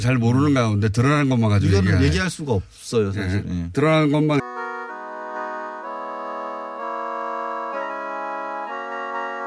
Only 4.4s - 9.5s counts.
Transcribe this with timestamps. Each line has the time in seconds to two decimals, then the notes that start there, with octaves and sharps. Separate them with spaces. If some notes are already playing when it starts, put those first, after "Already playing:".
Already playing: B3 F#4
4.56 A#4
4.88 G#3 B3 D#4 F#4 B4
5.35 B4
5.82 G#3 B3 E4 C#5
6.77 A#3 E4
7.72 G#3 C#4 E4 G#5
7.80 A#5
7.89 G#5
8.67 A#3 C#4 F#4 A#5
8.91 A#5
9.14 A#5